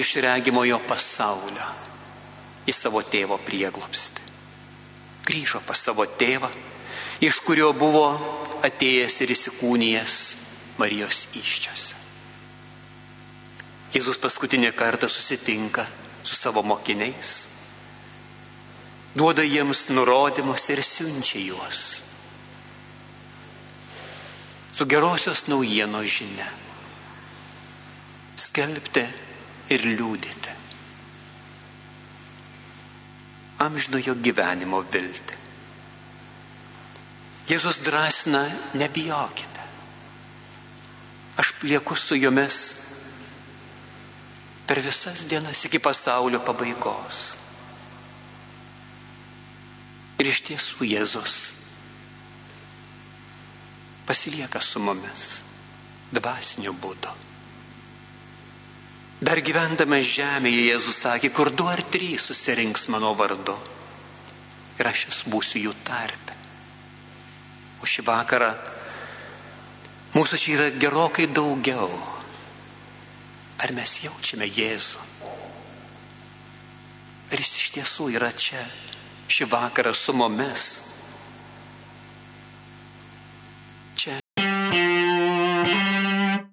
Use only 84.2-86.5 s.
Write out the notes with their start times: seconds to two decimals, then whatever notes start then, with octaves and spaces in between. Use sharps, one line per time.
84.38 G3
84.72 F3
85.65 F3
85.73 G3